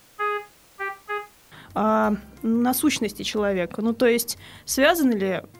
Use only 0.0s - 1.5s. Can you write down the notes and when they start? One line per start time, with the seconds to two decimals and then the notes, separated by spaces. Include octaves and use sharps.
0.19 G#4
0.79 G4
1.08 G#4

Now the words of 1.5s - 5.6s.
а, на сущности человека? Ну, то есть, связаны ли